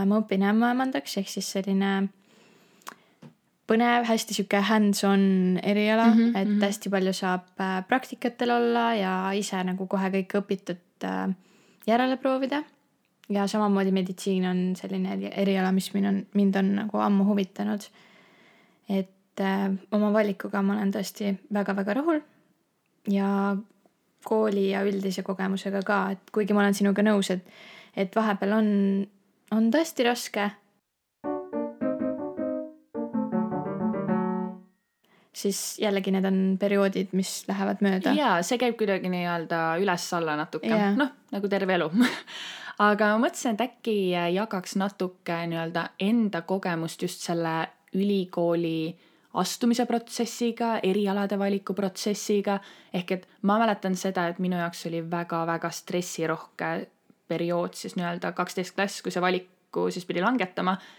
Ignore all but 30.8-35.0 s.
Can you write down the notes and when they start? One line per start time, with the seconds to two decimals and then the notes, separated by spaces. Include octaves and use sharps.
31.24 D4 F#4
31.52 A#3 D4
31.81 C4 D#4
31.99 C4 D#4
32.18 D4 F#4
32.37 C4 D#4
32.94 A#3 D4
33.13 A3 C4
33.32 F#3 A3
33.51 D3 F#3
33.65 D#3 G3
33.80 F#3 A3
33.93 D#3 G3
34.07 F#3 A3